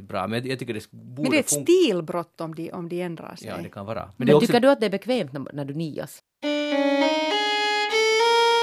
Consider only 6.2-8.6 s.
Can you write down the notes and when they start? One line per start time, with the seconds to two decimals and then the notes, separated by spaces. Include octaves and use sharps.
6.43 D4
6.72 C#4
7.01 D#4
7.31 G#4
7.91 A4
8.19 A#4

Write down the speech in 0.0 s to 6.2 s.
bra. Men jag, jag tycker det borde Men det är ett stilbrott om de, om de ändrar sig. Ja, det kan vara. Men, Men också... tycker du att det är bekvämt när, när du nias?